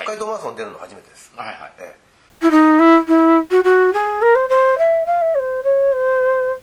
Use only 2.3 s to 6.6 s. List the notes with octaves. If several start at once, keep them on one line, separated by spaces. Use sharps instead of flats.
E4
D#4
E4
E4
F#4
F#4
G#4
A#4
C5
C5
E5
F5
E5
C#5
C5
C#5
C5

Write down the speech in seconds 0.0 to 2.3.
北海道マラソン出るの初めてです、はいはい。ええ。